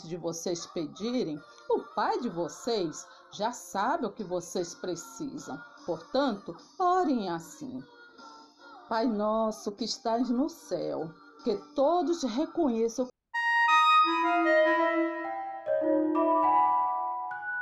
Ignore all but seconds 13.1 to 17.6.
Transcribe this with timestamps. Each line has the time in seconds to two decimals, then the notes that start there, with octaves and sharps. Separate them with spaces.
13.34 A#5
13.68 D#6
14.06 E4
14.24 F5
14.45 D#5
14.65 E4
14.79 E5
15.25 G5
15.66 C#5 D#5
15.81 D#4 F4
16.15 E5 B5 D6
16.42 F#5 G#5 B5
17.31 F#6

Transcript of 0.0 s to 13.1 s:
de vocês pedirem, o Pai de vocês já sabe o que vocês precisam. Portanto, orem assim. Pai nosso que estás no céu, que todos reconheçam